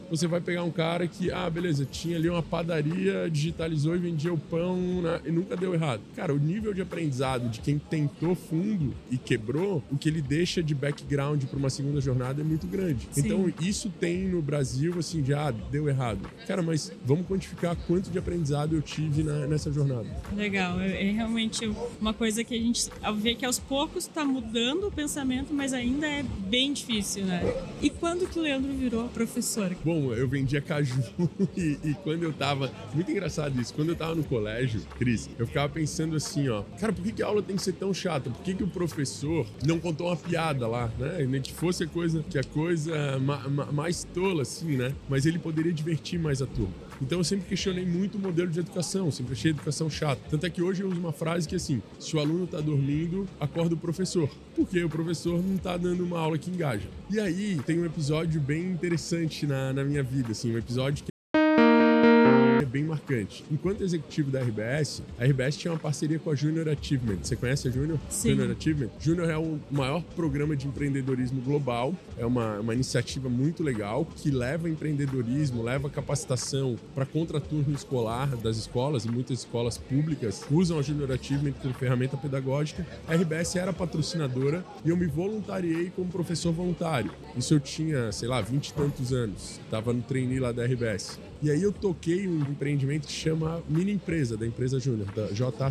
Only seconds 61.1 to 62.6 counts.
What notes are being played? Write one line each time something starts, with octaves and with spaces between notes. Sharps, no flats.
D#4
A#3
D#4
A#3
C3